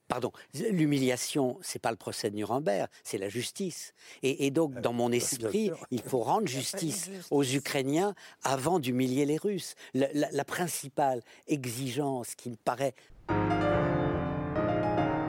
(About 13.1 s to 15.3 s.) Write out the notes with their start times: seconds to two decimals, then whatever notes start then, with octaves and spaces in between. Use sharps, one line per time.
13.29 G#1 G#2 F3 A#5
13.50 F5
13.61 D5
13.71 F1 D#2 D3 F3
14.13 F1 F2 D3
14.55 A#1 G#2 F3 G#3 D#5
14.68 F5
14.83 G#5
14.97 F#1 F#2 D#3 F#3 F5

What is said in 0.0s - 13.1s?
Pardon. L'humiliation, c'est pas le procès de Nuremberg, c'est la justice. Et, donc, dans mon esprit, il faut rendre justice aux Ukrainiens avant d'humilier les Russes. la principale exigence qui me paraît